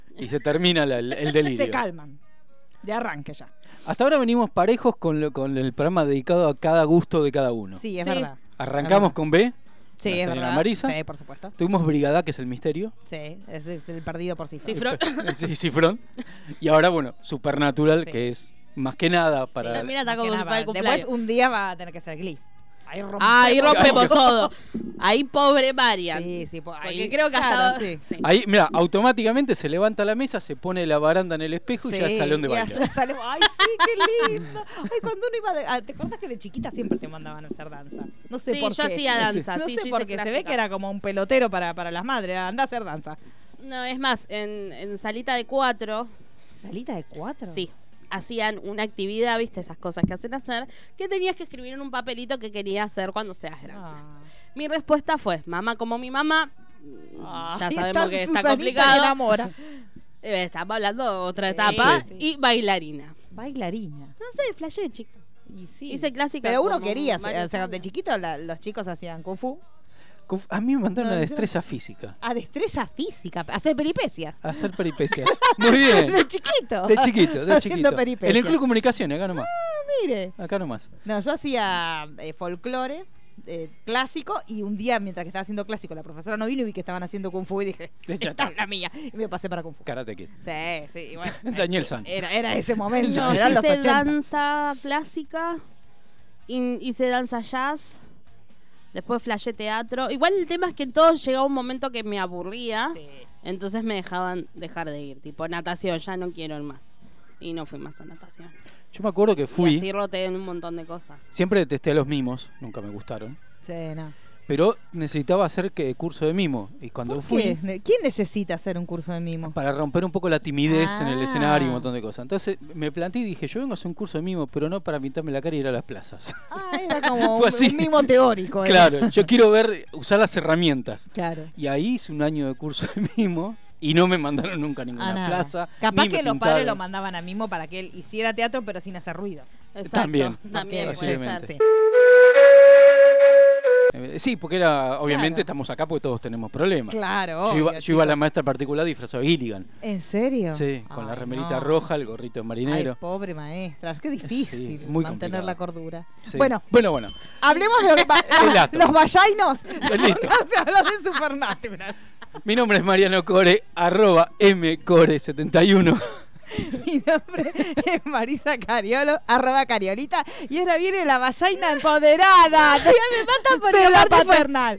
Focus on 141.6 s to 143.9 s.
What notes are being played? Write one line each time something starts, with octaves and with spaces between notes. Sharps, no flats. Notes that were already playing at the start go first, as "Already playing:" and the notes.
Already playing: A4
B4
C#5
C#5
C#5
B4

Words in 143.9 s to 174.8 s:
ser. Eh, Sí, porque era, obviamente Claro. estamos acá porque todos tenemos problemas. Claro, yo iba, obvio, yo iba a la maestra particular disfrazado de Gilligan. ¿En serio? Sí, con la remerita no. roja, el gorrito de marinero. Ay, pobre maestras, qué difícil Sí, muy mantener complicado. la cordura. Sí. Bueno, bueno, bueno. hablemos de lo que los vallainos. Listo. No se habló de Supernatural. Mi nombre es Mariano Core, arroba mcore71. Mi nombre es Marisa Cariolo, arroba Cariolita, y ahora viene la vallaina empoderada. Ya me mata por Pero la paternal.